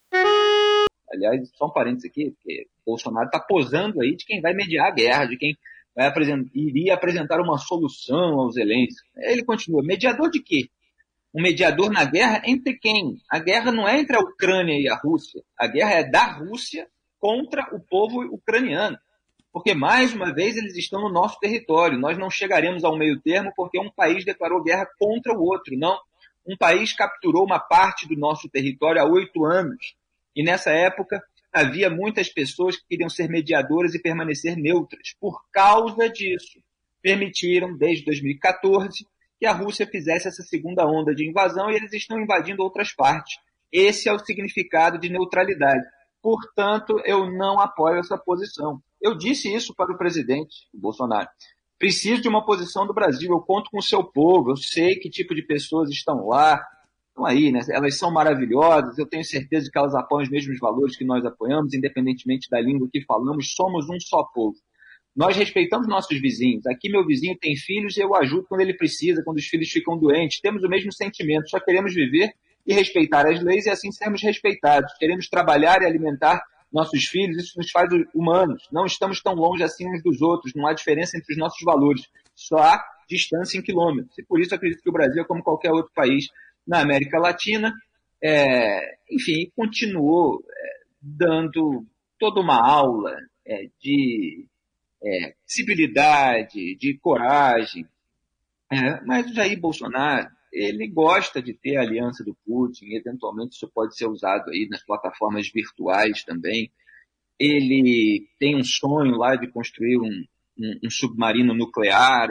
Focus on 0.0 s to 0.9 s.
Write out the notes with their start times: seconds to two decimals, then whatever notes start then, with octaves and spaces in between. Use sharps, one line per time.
0.13 F#4
0.24 G#4